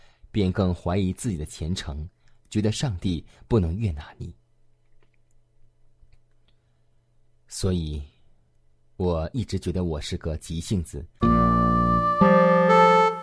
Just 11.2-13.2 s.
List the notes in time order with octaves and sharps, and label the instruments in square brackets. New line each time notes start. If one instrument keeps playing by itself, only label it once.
[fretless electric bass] A#1 A#2 [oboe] D5
[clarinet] F3 [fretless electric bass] G3
[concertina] A4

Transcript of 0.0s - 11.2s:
便更怀疑自己的前程，觉得上帝不能悦纳你。所以，我一直觉得我是个急性子，